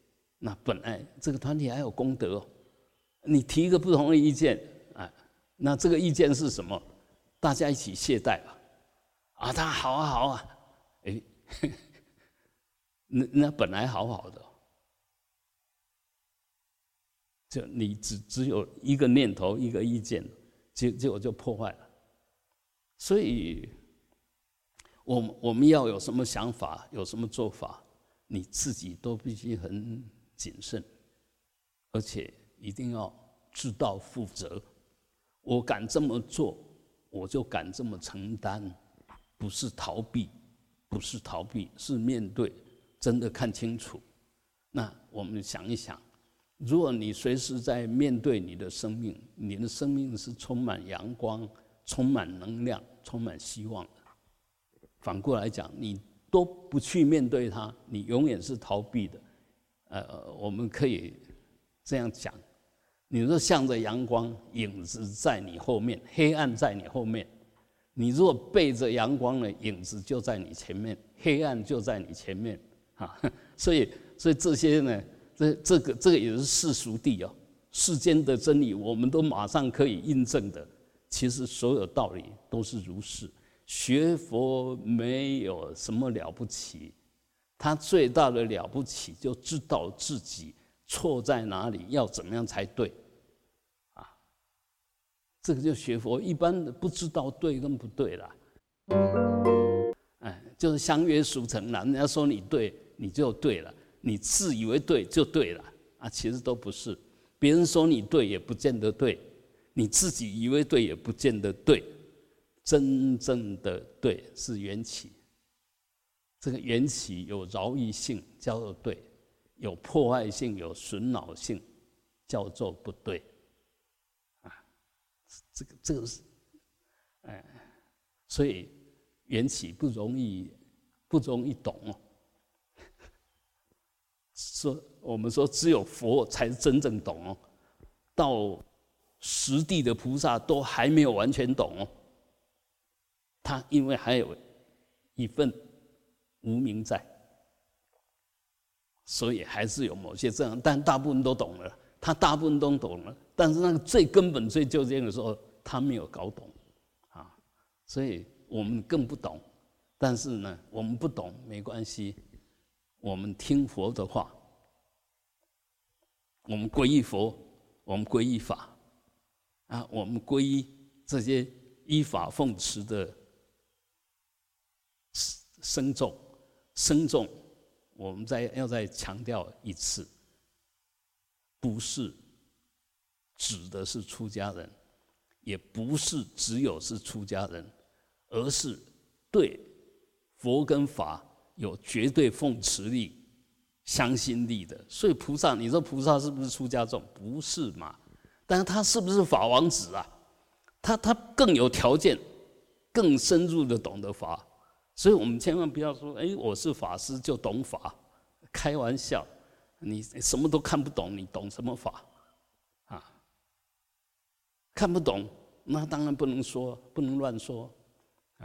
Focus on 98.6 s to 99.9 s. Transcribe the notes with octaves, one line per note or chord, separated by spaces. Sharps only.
G2 G3 F#4
A#3 G#4 B4
F4 F#4 A#4 A#5